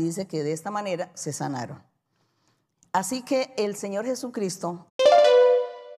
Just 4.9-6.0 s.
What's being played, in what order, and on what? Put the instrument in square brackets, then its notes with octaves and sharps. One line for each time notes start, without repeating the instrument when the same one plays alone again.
[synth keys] C5
D5
F5
D5
B4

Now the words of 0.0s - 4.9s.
dice que de esta manera se sanaron. Así que el Señor Jesucristo